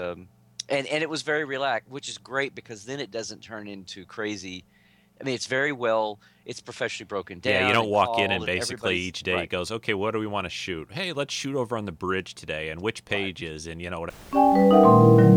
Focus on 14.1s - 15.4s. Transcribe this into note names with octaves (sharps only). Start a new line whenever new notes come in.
C#4 G4 D5 G5 G#5
G3 B4
D#4 A#4 E5 F#5 G5
A#2 D#3 A3 E5 C6
E4 A#4
D3 F#3